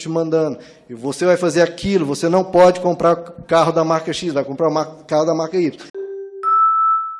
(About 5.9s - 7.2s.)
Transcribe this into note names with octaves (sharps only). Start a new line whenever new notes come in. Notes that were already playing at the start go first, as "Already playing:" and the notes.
G4
E6